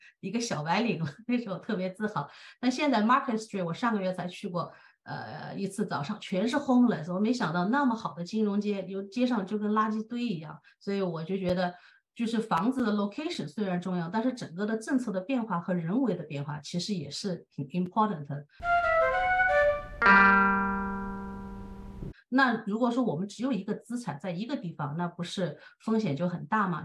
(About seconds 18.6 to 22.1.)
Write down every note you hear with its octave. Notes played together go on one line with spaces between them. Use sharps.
F5
E5
C5
F#5
D5
G3 A#3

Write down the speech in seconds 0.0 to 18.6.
一个小白领了，那时候特别自好。那现在 Market Street，我上个月才去过。呃，一次早上全是 homeless，我没想到那么好的金融街，有街上就跟垃圾堆一样，所以我就觉得，就是房子的 location 虽然重要，但是整个的政策的变化和人为的变化其实也是挺 important 的。